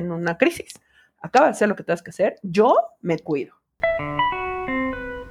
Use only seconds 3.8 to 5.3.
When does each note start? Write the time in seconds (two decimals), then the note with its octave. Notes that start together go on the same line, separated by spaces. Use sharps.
3.83 E5
3.99 D3
4.19 B5
4.32 F#4
4.68 C4
4.93 B4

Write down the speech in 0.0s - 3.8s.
en una crisis, acaba de hacer lo que tienes que hacer, yo me cuido.